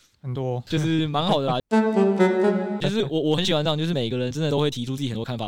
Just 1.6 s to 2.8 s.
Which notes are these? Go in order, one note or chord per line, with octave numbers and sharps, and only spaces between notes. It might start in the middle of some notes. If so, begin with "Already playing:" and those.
A3
G3
F#3
G#3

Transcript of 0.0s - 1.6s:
很多，就是蛮好的啦。